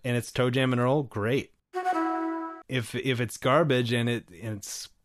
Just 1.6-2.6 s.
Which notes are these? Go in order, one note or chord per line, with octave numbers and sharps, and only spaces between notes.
F#4
F#5
E4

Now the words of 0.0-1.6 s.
and it's Toe Jam and Earl, great.